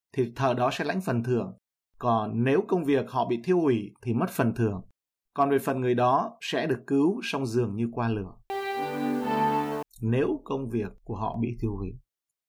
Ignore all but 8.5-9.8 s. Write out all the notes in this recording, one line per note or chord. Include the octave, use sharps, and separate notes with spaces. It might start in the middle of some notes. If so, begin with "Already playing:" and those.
Already playing: G4
D3 B3 D4
D2 D3 A3 A4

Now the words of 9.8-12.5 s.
nếu công việc của họ bị thiêu hủy.